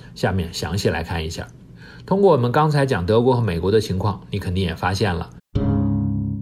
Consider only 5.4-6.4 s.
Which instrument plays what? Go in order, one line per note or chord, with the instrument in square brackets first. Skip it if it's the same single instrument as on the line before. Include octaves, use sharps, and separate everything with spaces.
[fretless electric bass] D2 G#2 C#3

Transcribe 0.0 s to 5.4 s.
下面详细来看一下。通过我们刚才讲德国和美国的情况，你肯定也发现了，